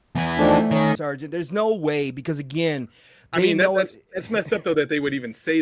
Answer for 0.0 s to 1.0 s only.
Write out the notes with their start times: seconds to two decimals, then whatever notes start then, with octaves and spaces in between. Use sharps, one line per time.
0.15 E2 E3
0.38 D#3 F3 A3 D4
0.71 D#3 C#4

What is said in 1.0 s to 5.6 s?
Sergeant. There's no way because again, I they mean, that, that's it- that's messed up though that they would even say